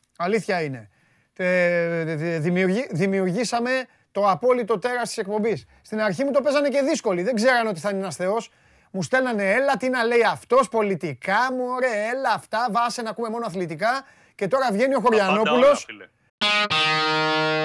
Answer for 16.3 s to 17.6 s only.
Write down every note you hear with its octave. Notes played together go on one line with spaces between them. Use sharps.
G#3
D#3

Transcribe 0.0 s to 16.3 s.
Αλήθεια είναι. Ε, δη- δη- δημιουργη- δημιουργήσαμε το απόλυτο τέρας της εκπομπής. Στην αρχή μου το παίζανε και δύσκολοι. Δεν ξέρανε ότι θα είναι ένας Θεός. Μου στέλνανε έλα, τι να λέει αυτός, πολιτικά μου, ωραία, έλα αυτά, βάσε να ακούμε μόνο αθλητικά. Και τώρα βγαίνει ο Τα πάντα όλα, Χωριανόπουλο.